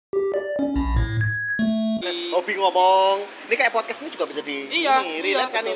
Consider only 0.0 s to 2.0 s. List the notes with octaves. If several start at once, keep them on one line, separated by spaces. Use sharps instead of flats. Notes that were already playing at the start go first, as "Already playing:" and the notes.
G4
D5
C#4
A#1
A2
G#6
A3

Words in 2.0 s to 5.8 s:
Hobi ngomong. Ini kayak podcast ini juga bisa di Iya, ini, iya, relate kan betul.